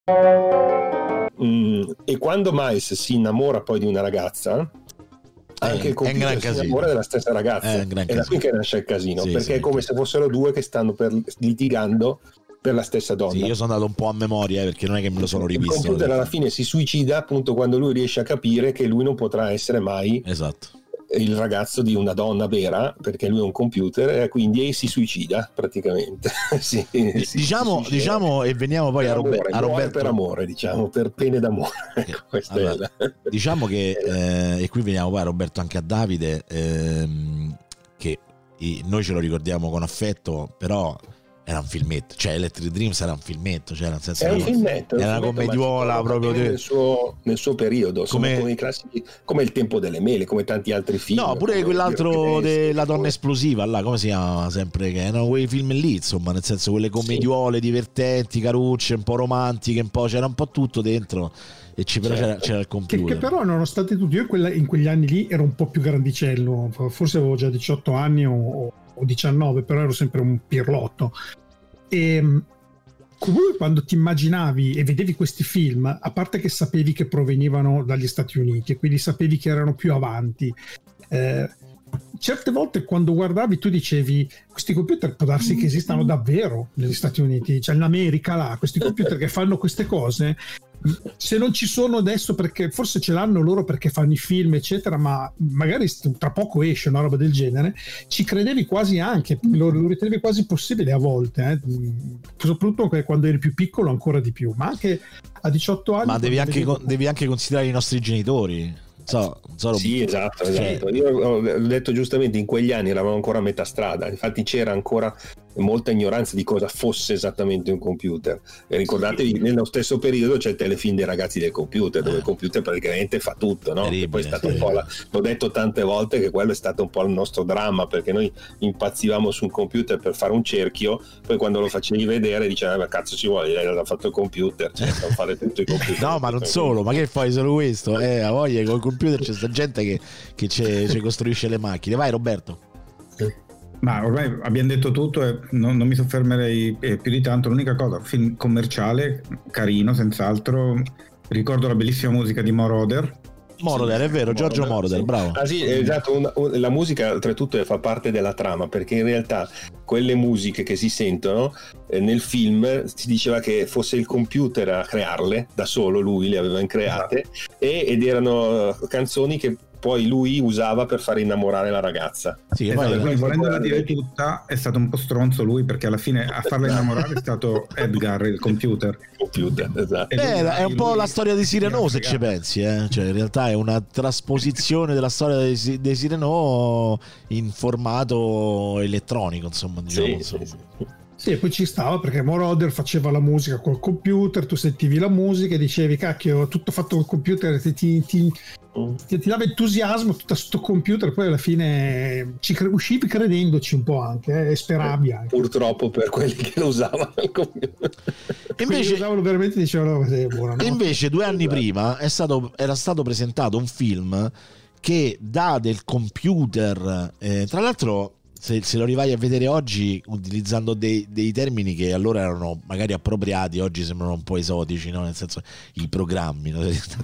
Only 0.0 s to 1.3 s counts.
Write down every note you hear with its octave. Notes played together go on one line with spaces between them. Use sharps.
F#3
D5
C4
A4
D#4
A3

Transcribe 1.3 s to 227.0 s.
Mm, e quando Miles si innamora poi di una ragazza, anche il computer si innamora della stessa ragazza. È, è da qui che nasce il casino, sì, perché sì, è come se fossero due che stanno litigando per la stessa donna. Sì, io sono andato un po' a memoria eh, perché non è che me lo sono rivisto. Il computer alla fine si suicida appunto quando lui riesce a capire che lui non potrà essere mai esatto. il ragazzo di una donna vera perché lui è un computer e quindi si suicida praticamente. sì, diciamo, si diciamo, e veniamo poi a, amore, a, Roberto. Per amore, diciamo, per pene d'amore. Allora, diciamo che, eh, e qui veniamo poi a Roberto anche a Davide, ehm, che noi ce lo ricordiamo con affetto, però era un filmetto, cioè Electric Dreams era un filmetto, cioè nel senso era un filmetto, era una commediola proprio nel suo, nel suo periodo, come, come, classici, come, il tempo delle mele, come tanti altri film. No, pure quell'altro della donna esplosiva, là, come si chiama sempre che erano quei film lì, insomma, nel senso quelle commediole sì. divertenti, carucce, un po' romantiche, un po' c'era un po' tutto dentro e ci, certo. c'era, c'era, il computer. Che, che però nonostante tutto, io in, quella, in, quegli anni lì ero un po' più grandicello, forse avevo già 18 anni o o 19, però ero sempre un pirlotto. E ehm, comunque quando ti immaginavi e vedevi questi film, a parte che sapevi che provenivano dagli Stati Uniti quindi sapevi che erano più avanti, eh, certe volte quando guardavi tu dicevi questi computer può darsi che esistano davvero negli Stati Uniti, cioè in America là, questi computer che fanno queste cose se non ci sono adesso perché forse ce l'hanno loro perché fanno i film eccetera ma magari tra poco esce una roba del genere ci credevi quasi anche lo, lo ritenevi quasi possibile a volte eh? soprattutto quando eri più piccolo ancora di più ma anche a 18 anni ma devi anche, devi anche considerare i nostri genitori So, so, sì, esatto, esatto. Io ho detto giustamente in quegli anni eravamo ancora a metà strada, infatti c'era ancora molta ignoranza di cosa fosse esattamente un computer. E ricordatevi, sì. nello stesso periodo c'è il telefilm dei ragazzi del computer, dove il computer praticamente fa tutto, no? poi è stato sì. un po' la, l'ho detto tante volte che quello è stato un po' il nostro dramma, perché noi impazzivamo su un computer per fare un cerchio, poi quando lo facevi vedere diceva, ma cazzo ci vuole, l'ha fatto il computer, cioè, fare tutto i computer. no, ma non solo, ma che fai solo questo? Eh, a voglia col computer c'è sta gente che, che ci costruisce le macchine. Vai Roberto. Ma ormai abbiamo detto tutto e non, non mi soffermerei eh, più di tanto. L'unica cosa, film commerciale, carino, senz'altro. Ricordo la bellissima musica di Moroder. Moroder, è vero, Giorgio Moroder, sì. bravo. Ah sì, esatto, una, una, la musica oltretutto fa parte della trama, perché in realtà quelle musiche che si sentono eh, nel film si diceva che fosse il computer a crearle, da solo lui le aveva create, esatto. e, ed erano canzoni che poi lui usava per far innamorare la ragazza. Sì, esatto, poi volendola dire tutta è stato un po' stronzo lui perché alla fine a farla esatto. innamorare è stato Edgar, il computer. Il computer, esatto. Beh, è un po' la storia di Sireno se ci pensi, eh? cioè, in realtà è una trasposizione della storia dei, dei Sireno in formato elettronico, insomma. Diciamo, sì, insomma. Sì, sì. Sì, e poi ci stava perché Moroder faceva la musica col computer, tu sentivi la musica e dicevi, cacchio, tutto fatto col computer, ti, ti, ti, ti, ti dava entusiasmo tutto questo computer, poi alla fine ci cre- uscivi credendoci un po' anche eh, e speravi anche. Purtroppo per quelli che lo usavano il computer. Invece, usavano veramente dicevano eh, invece due anni esatto. prima stato, era stato presentato un film che dà del computer, eh, tra l'altro se, se, lo rivai a vedere oggi utilizzando dei, dei, termini che allora erano magari appropriati, oggi sembrano un po' esotici, no? nel senso i programmi, no?